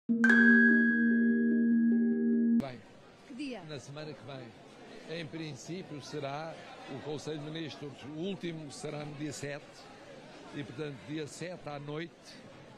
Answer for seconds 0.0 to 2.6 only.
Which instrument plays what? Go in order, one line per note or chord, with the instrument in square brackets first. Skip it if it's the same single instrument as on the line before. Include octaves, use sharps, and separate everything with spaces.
[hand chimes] A#3
G6
G4 G#6
A#3
D#4
A#3
G4
A#3
D#4
A#3
G4
A#3
D#4